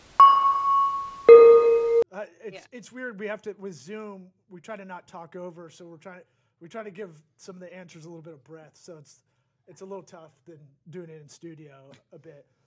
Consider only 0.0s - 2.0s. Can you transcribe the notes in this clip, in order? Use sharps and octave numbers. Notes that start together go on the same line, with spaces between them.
C#6
A#4